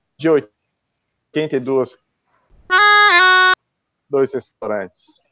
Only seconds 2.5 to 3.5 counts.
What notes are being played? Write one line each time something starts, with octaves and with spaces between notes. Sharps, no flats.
F#4
G#4
F4
F#4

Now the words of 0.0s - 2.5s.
de 82